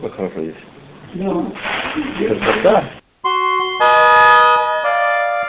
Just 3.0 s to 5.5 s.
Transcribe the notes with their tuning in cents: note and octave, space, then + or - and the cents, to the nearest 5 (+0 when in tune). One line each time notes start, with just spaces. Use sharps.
F#4 +10 C6 +0
B4 -35 D#5 +0 G#5 +45
D5 +0 F5 +0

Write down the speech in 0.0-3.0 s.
как хорошо здесь. Да. Красота,